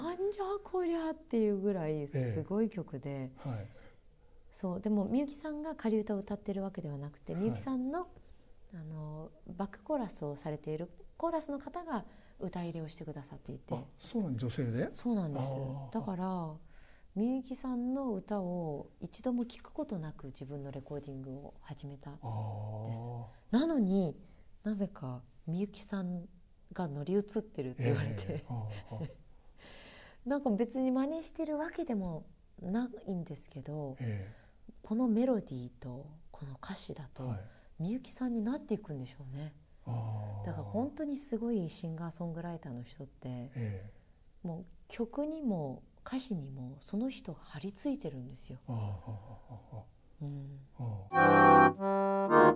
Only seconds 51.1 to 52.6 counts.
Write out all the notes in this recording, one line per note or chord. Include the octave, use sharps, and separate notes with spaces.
G2 E3 C4 F#4 G5
G3
D2 D#3 G#3 A#3 D#4 F4